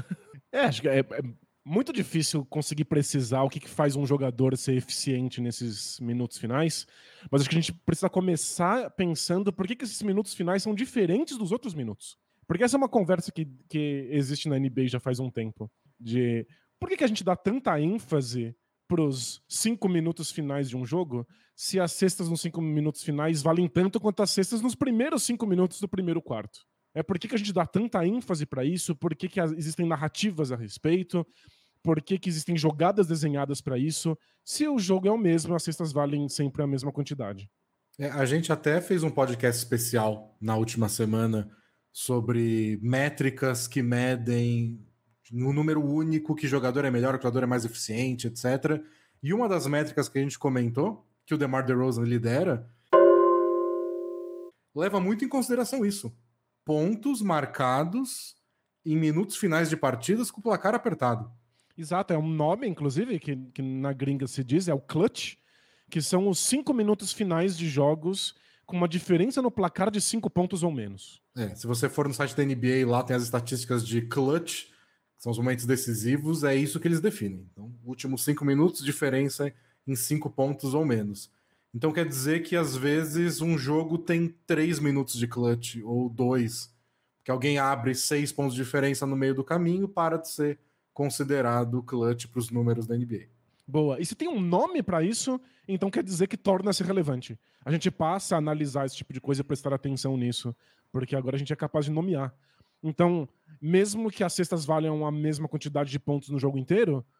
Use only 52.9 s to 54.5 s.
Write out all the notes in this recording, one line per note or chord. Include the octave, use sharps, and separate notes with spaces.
F4 G4 C5 C#5 D#5 C6